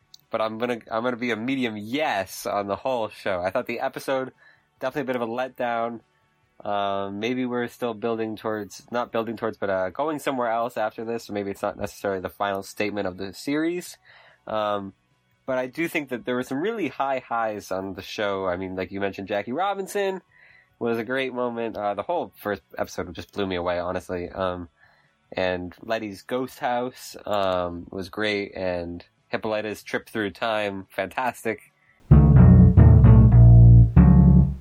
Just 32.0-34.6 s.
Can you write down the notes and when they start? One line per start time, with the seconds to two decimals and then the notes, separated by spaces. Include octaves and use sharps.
32.11 C#2 D#3 A3
32.35 B1 F2 F#3
32.77 D#2 A2 C3
33.03 B1 A2 E3 A3
33.31 A#1
33.96 C#2 F3 F#3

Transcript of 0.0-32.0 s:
but I'm gonna I'm gonna be a medium yes on the whole show. I thought the episode definitely a bit of a letdown. Um, maybe we're still building towards not building towards, but uh, going somewhere else after this. Or maybe it's not necessarily the final statement of the series. Um, but I do think that there were some really high highs on the show. I mean, like you mentioned, Jackie Robinson was a great moment. Uh, the whole first episode just blew me away, honestly. Um, and Leti's ghost house um, was great, and Hippolyta's trip through time, fantastic.